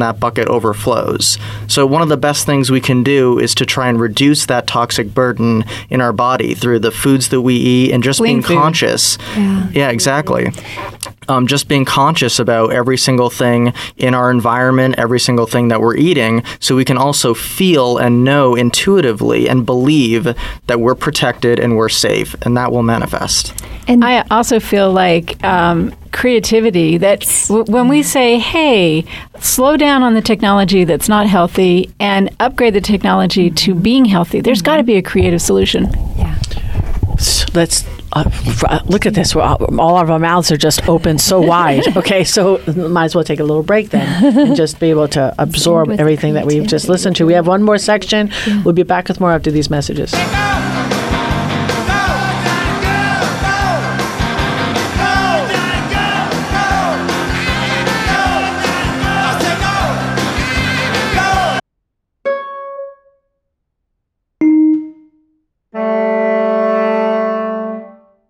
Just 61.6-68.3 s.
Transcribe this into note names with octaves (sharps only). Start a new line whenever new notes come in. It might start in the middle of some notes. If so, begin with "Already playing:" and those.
C#5
D#4
G3 A3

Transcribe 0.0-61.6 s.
that bucket overflows. So one of the best things we can do is to try and reduce that toxic burden in our body through the foods that we eat and just being food. conscious. Yeah, exactly. Um, just being conscious about every single thing in our environment, every single thing that we're eating, so we can also feel and know intuitively and believe that we're protected and we're safe, and that will manifest. And I also feel like um, creativity that w- when we say, hey, slow down on the technology that's not healthy and upgrade the technology to being healthy, there's got to be a creative solution. Yeah. Let's uh, look at this. All, all of our mouths are just open so wide. Okay, so might as well take a little break then and just be able to absorb everything that we've just listened to. We have one more section. We'll be back with more after these messages.